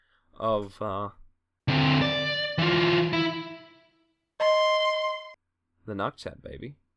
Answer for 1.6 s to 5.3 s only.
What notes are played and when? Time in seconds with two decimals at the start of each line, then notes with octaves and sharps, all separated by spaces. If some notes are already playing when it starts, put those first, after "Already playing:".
1.68 D3 C4
2.02 D5
2.59 E3 F4
3.13 E4
4.40 D#5 C6